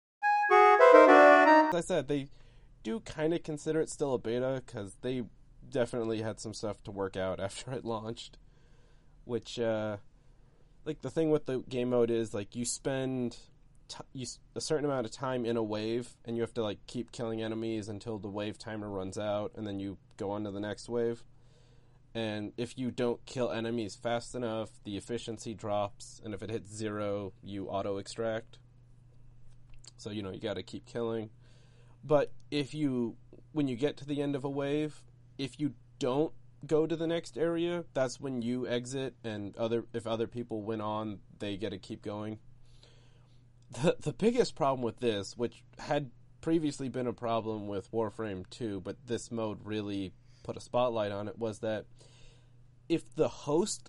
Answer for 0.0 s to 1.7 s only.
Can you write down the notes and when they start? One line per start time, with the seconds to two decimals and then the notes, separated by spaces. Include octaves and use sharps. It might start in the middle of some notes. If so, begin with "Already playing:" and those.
0.23 G#5
0.50 F#4 G#4 C#6
0.80 B4 C5 E5
0.93 D#4 A#4 C5 E5
1.07 D4 F#4 D5 E5
1.46 D#4 A#5